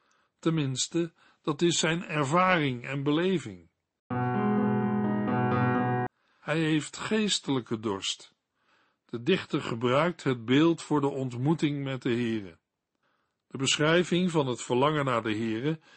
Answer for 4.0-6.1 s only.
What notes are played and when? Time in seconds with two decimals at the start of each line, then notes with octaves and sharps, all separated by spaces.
4.10 B2
4.34 G#3
4.58 B2
4.81 G#3
5.04 D#4
5.27 B2
5.51 B2
5.75 B2